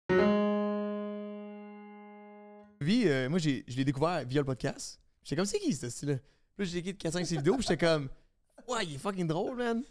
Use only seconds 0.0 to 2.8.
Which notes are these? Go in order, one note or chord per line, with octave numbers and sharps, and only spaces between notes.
F#3
G#3